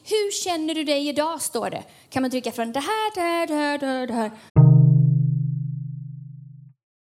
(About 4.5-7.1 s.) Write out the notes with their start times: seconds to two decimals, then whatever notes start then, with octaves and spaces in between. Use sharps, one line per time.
4.56 C3 D#3